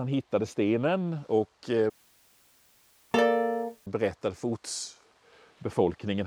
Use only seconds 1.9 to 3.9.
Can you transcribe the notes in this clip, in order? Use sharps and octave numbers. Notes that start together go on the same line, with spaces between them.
A#3 A4 D5